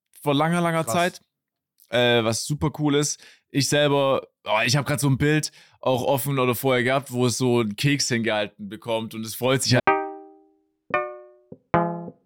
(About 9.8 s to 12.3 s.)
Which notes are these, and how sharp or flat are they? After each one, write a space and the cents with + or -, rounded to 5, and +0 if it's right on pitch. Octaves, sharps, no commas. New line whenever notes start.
D#4 +5 G4 +0
F#4 -25 D5 +35
F3 -40 G#3 +0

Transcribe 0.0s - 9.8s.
vor langer, langer Krass. Zeit. Äh, was super cool ist. Ich selber, oh, ich habe gerade so ein Bild auch offen oder vorher gehabt, wo es so einen Keks hingehalten bekommt und es freut sich Ja.